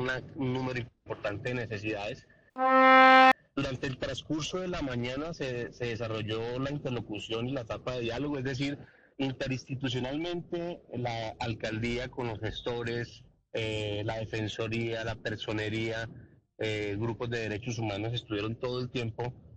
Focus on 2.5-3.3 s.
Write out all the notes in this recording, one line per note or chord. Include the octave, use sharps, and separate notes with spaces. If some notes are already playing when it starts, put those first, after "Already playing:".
C4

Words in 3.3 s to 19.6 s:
durante el transcurso de la mañana se, desarrolló la interlocución y la etapa de diálogo, es decir, interinstitucionalmente la alcaldía con los gestores, eh, la defensoría, la personería, eh, grupos de derechos humanos estuvieron todo el tiempo,